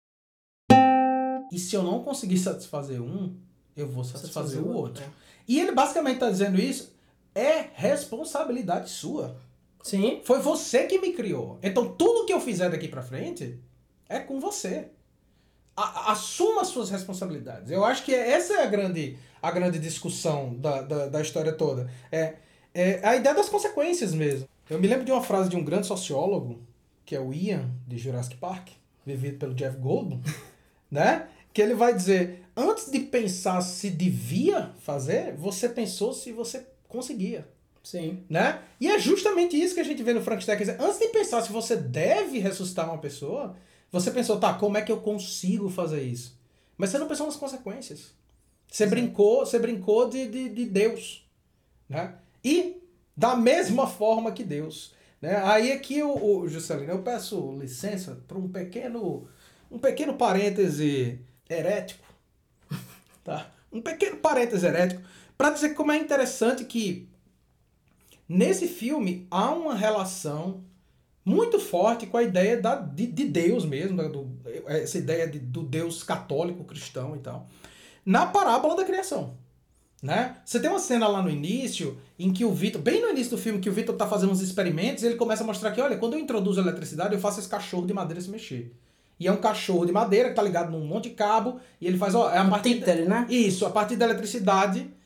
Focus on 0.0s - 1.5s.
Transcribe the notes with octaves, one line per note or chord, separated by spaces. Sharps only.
C4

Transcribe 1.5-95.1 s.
E se eu não conseguir satisfazer um, eu vou satisfazer, Satisfazer o outro. é. E ele basicamente está dizendo isso é responsabilidade sua. Sim. Foi você que me criou. Então tudo que eu fizer daqui pra frente é com você. A- assuma as suas responsabilidades. Eu acho que essa é a grande, a grande discussão da, da, da história toda. É, é a ideia das consequências mesmo. Eu me lembro de uma frase de um grande sociólogo, que é o Ian, de Jurassic Park, vivido pelo Jeff Goldblum, né? Que ele vai dizer, antes de pensar se devia fazer, você pensou se você conseguia Sim. né? E é justamente isso que a gente vê no Frankenstein. Antes de pensar se você deve ressuscitar uma pessoa, você pensou, tá, como é que eu consigo fazer isso? Mas você não pensou nas consequências. Você brincou, você brincou de, de, de Deus, né? E da mesma forma que Deus, né? Aí aqui o, o Juscelino, eu peço licença para um pequeno um pequeno parêntese herético, tá? Um pequeno parêntese herético para dizer como é interessante que Nesse filme há uma relação muito forte com a ideia da, de, de Deus mesmo, da- do- essa ideia de- do Deus católico, cristão e tal, na parábola da criação. Né? Você tem uma cena lá no início em que o Vitor, bem no início do filme, que o Vitor tá fazendo uns experimentos e ele começa a mostrar que, olha, quando eu introduzo a eletricidade, eu faço esse cachorro de madeira se mexer. E é um cachorro de madeira que tá ligado num monte de cabo e ele faz, ó, é a partir títere, né? Isso, a partir da eletricidade